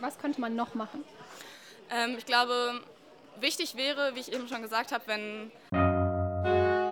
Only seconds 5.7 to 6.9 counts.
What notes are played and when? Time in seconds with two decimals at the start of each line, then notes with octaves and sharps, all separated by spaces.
5.72 F#2 D#5 F5
6.44 G#3 F#4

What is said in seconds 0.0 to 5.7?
Was könnte man noch machen? Ähm, ich glaube, wichtig wäre, wie ich eben schon gesagt habe, wenn